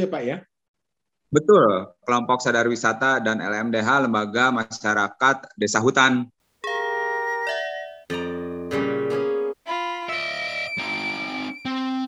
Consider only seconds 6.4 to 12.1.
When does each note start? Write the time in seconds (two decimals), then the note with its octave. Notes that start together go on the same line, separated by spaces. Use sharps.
6.64 G4 G#4 A#4 F5 A#6
7.47 D5 E5 F#5
8.10 F2 D5 D#5 A#5
8.71 A#2 C#3 G3 C#4
9.10 A#3 B3 C#4 G#4
9.66 F4 B5
10.09 D#5 E5 D7
10.78 C4 D#4
11.65 C4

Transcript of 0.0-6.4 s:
ya Pak ya? Betul, kelompok sadar wisata dan LMDH lembaga masyarakat desa hutan